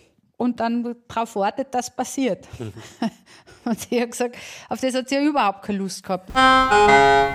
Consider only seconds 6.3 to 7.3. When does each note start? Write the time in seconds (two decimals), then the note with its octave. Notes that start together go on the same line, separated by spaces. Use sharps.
6.36 C4
6.71 G#3
6.88 C#3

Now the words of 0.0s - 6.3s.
und dann darauf wartet, dass passiert. Mhm. Und sie hat gesagt, auf das hat sie ja überhaupt keine Lust gehabt,